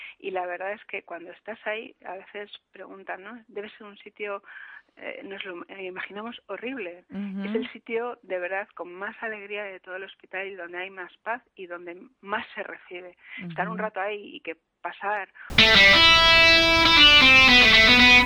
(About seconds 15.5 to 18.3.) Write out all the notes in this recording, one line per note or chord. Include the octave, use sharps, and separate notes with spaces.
A3
G3
E4
E4
D4
C4
B3
A3
A3
B3
B3